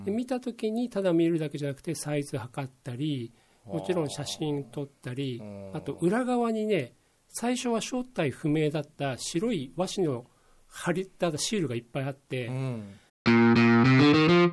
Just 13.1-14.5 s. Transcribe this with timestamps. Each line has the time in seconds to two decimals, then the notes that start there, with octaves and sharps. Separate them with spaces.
13.27 A#2
13.56 A#2
13.85 C3
13.99 D3
14.14 D#3
14.29 F3